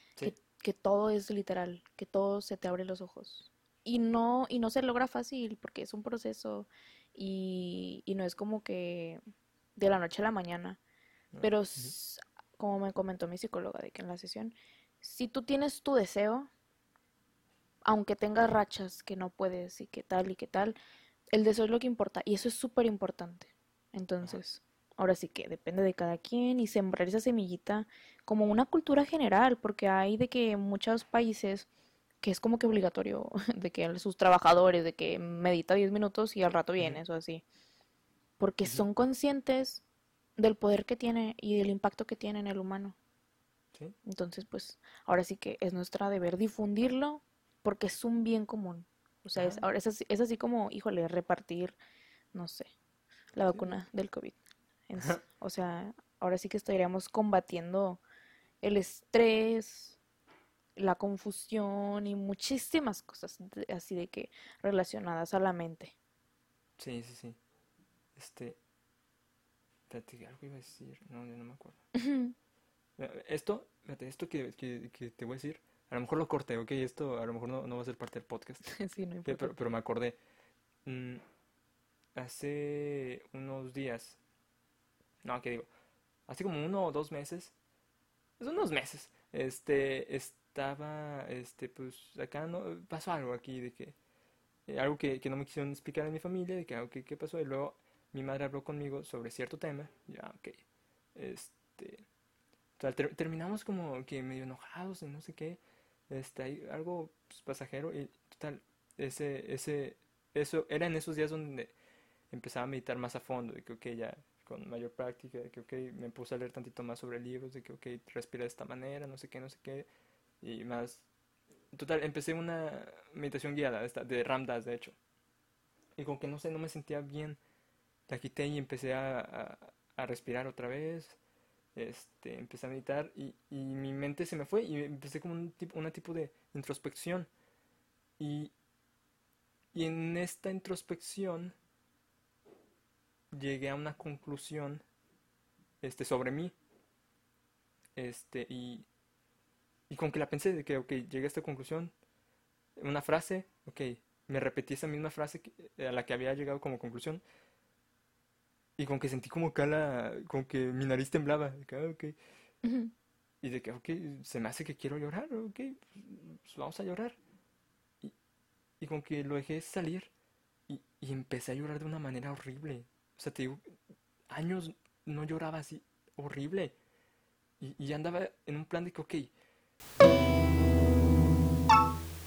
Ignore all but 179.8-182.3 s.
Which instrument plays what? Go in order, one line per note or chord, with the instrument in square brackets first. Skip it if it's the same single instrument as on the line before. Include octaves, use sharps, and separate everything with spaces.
[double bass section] E2 D#3 E3 [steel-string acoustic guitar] C3 B3 E4 [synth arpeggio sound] C#5
[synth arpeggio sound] A5 C#6 E6